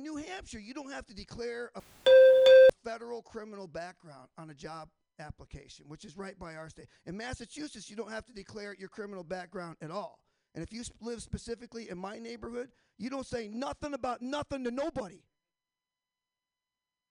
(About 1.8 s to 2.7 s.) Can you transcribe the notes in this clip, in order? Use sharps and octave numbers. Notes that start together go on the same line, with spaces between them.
C5
C5